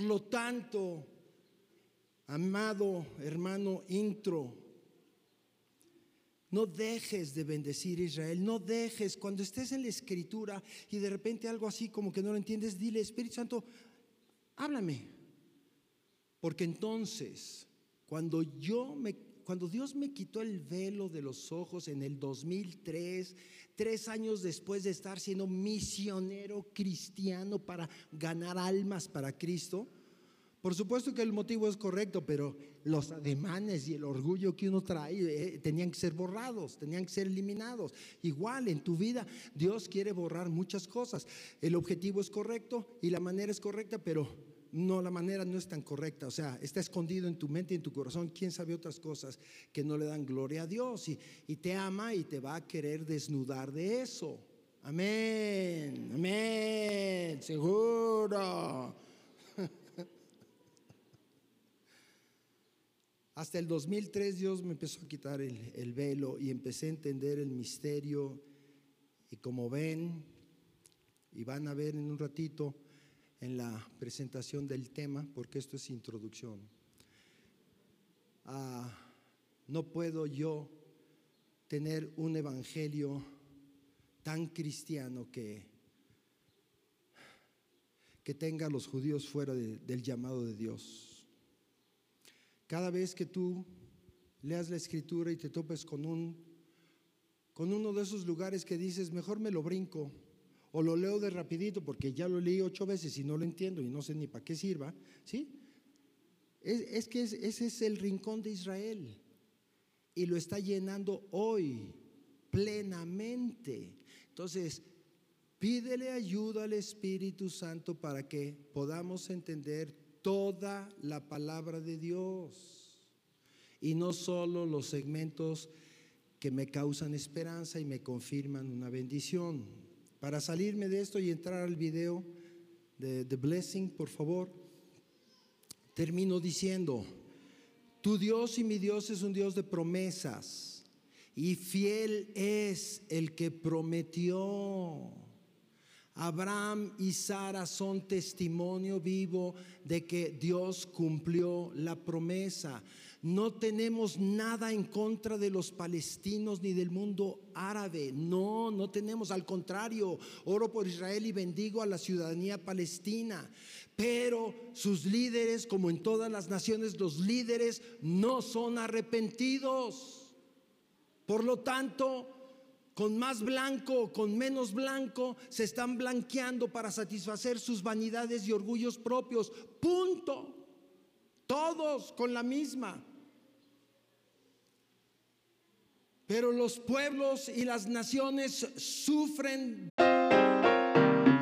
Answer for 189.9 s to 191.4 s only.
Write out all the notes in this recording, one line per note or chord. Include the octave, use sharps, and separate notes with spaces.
C4 F4 C5 D#5
G3 C4 D#4 G#4 C5
C4 F4 A#4 C#5
C3 D#3 G3 A#3
C#3